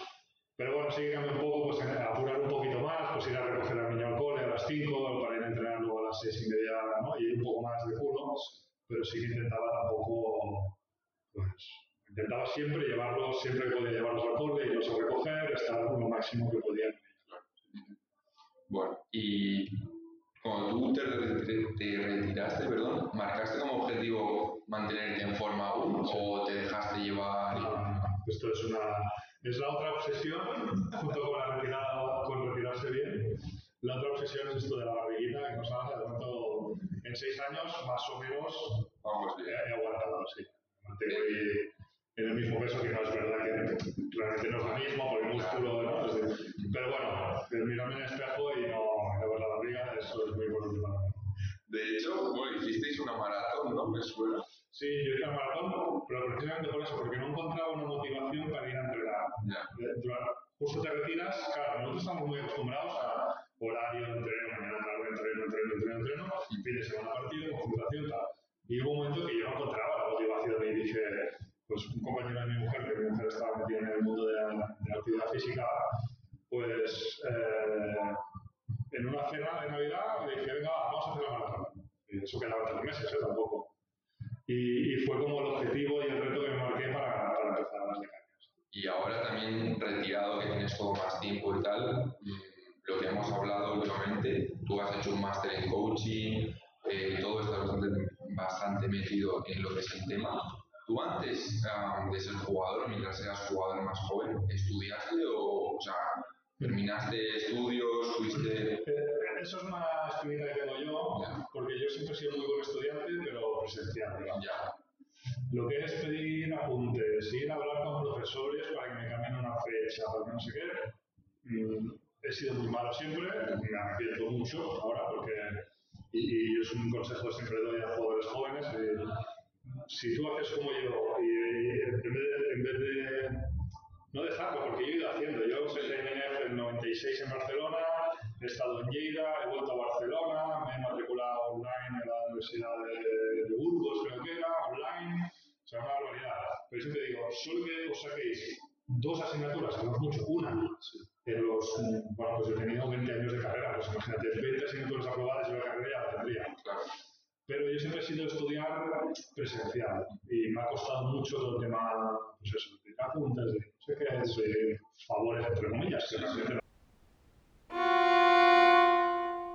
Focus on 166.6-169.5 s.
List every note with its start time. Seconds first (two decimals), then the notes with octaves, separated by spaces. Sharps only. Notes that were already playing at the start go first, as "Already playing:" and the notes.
167.72 F4 F#4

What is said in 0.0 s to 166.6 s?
Pero bueno, sí que cambia un poco, pues apurar un poquito más, pues ir a recoger al niño al cole a las 5 para ir a entrenar luego a las 6 y media, ¿no? Y un poco más de curro pero sí que intentaba tampoco, pues, intentaba siempre llevarlos, siempre que podía llevarlos al cole, irlos a recoger, estar lo máximo que podía Bueno, y cuando tú te, te, te, retiraste, perdón, ¿marcaste como objetivo mantenerte en forma aún o te dejaste llevar? No, esto es una, es la otra obsesión, junto con la retirada, con retirarse bien. La otra obsesión es esto de la barriguita, que nos habla de cuánto en seis años más o menos Vamos, he, he aguantado, sí. Mantengo en el mismo peso, que no es verdad que realmente no es lo mismo por el músculo, ¿no? Decir, pero bueno, mirarme en el espejo y no, la barriga, eso es muy para mí. De hecho, bueno, hicisteis una maratón, ¿no? Me suena. Sí, yo hice una maratón, pero precisamente por eso, porque no encontraba una motivación para ir a entrenar. Yeah. Justo te retiras, claro, nosotros estamos muy acostumbrados a horario, entreno, mañana, tarde, entreno, entreno, entreno, entreno, fin de semana partido, concentración, tal. Y hubo un momento que yo no encontraba la motivación y dije, pues un compañero de mi mujer, que mi mujer estaba metida en el mundo de la, de la actividad física, pues eh, en una cena de Navidad le dije, venga, vamos a hacer la maratón. Eso quedaba tres meses, ¿eh? tampoco. Y, y, fue como el objetivo y el reto que me marqué para, para empezar a darle cañas. Y ahora también retirado, que tienes todo más tiempo y tal, lo que hemos hablado últimamente, tú has hecho un máster en coaching, eh, todo está bastante, bastante metido en lo que es el tema. ¿Tú antes um, de ser jugador, mientras eras jugador más joven, estudiaste o, o sea, terminaste estudios, fuiste...? Eso es una espinita que tengo yo, ya. porque yo siempre he sido muy buen estudiante, pero presencial, digamos. Ya. Lo que es pedir apuntes, ir a hablar con profesores para que me cambien una fecha, para que no sé qué, mm, he sido muy malo siempre, me arrepiento mucho ahora porque y, y, es un consejo que siempre doy a jugadores jóvenes, si tú haces como yo y en vez de, en vez de no dejarlo, porque yo he ido haciendo. Yo empecé en ENEF en 96 en Barcelona, he estado en Lleida, he vuelto a Barcelona, me he matriculado online en la Universidad de, de Burgos, creo que era, online. O sea, una barbaridad. Pero siempre digo, solo que os saquéis dos asignaturas, que no es mucho, una, en los, bueno, pues he tenido 20 años de carrera, pues imagínate, 20 asignaturas aprobadas y la carrera ya la tendría. Claro. Pero yo siempre he sido estudiar presencial y me ha costado mucho todo el tema, pues eso, de apuntes, de no sé qué, de favores, entre comillas, que realmente no